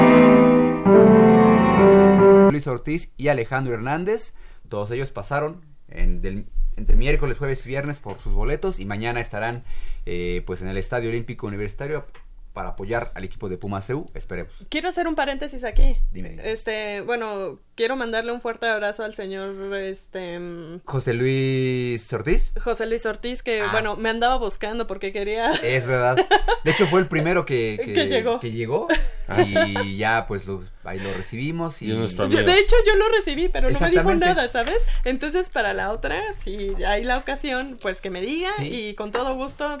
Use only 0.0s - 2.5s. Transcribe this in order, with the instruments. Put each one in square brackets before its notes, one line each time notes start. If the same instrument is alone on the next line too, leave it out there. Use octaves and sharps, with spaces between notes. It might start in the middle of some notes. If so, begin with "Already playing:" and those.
Already playing: [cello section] E3 A3 C4 D#4 G4 [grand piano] B3
[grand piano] G3
[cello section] E2 C3 F#3 C4 F#4 [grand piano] A3
[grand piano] G3
G3